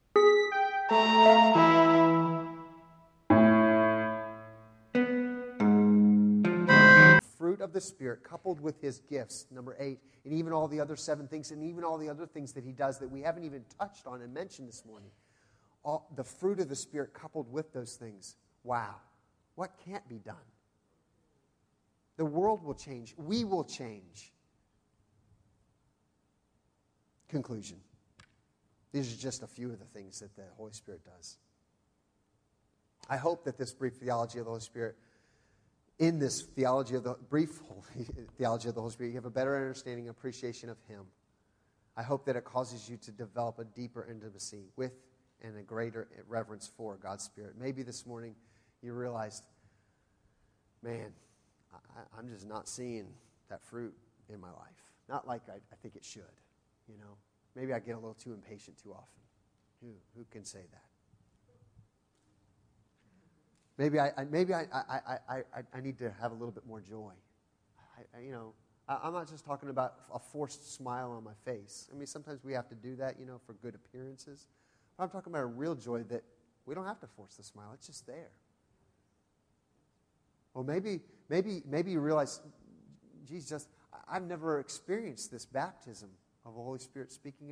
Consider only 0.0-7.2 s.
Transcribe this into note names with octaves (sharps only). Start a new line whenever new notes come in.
G#4 B6
G5
A3 A#5
E5 F5
E3 E4
A2
B3
G#2
F3
D2 G#2 B2 C5 B5
D#3 F#3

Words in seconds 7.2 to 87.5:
fruit of the Spirit coupled with his gifts, number eight, and even all the other seven things, and even all the other things that he does that we haven't even touched on and mentioned this morning. All, the fruit of the Spirit coupled with those things. Wow. What can't be done? The world will change. We will change. Conclusion. These are just a few of the things that the Holy Spirit does. I hope that this brief theology of the Holy Spirit, in this theology of the brief theology of the Holy Spirit, you have a better understanding, and appreciation of Him. I hope that it causes you to develop a deeper intimacy with and a greater reverence for God's Spirit. Maybe this morning you realized, man, I, am just not seeing that fruit in my life. Not like I, I think it should, you know. Maybe I get a little too impatient too often. Who, who can say that? Maybe I, I maybe I, I, I, I, need to have a little bit more joy. I, you know, I, am not just talking about a forced smile on my face. I mean, sometimes we have to do that, you know, for good appearances. I'm talking about a real joy that we don't have to force the smile. It's just there. Or maybe, maybe, maybe you realize, Jesus, I've never experienced this baptism of the Holy Spirit speaking